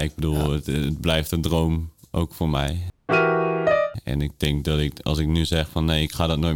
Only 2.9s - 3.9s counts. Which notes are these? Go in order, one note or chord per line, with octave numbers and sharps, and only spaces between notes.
E3 F#4 G4 A#4 F6 D#7
D5 D#5